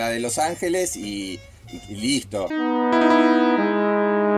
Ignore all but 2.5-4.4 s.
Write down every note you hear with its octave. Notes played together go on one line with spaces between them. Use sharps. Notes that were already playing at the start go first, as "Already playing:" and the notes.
Already playing: D#4
B3
E4
D#4
E4
G#3